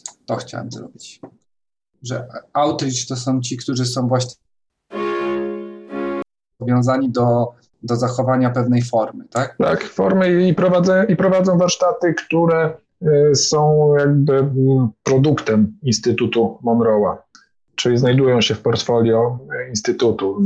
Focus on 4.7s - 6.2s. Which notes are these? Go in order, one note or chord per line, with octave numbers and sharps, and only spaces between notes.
G#3 F4 C#5
G#3 C#4 F4